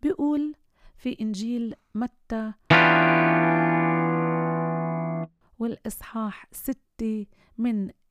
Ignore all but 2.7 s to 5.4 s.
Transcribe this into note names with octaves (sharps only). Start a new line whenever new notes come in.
E3 B3 C#4 D4 F4 G4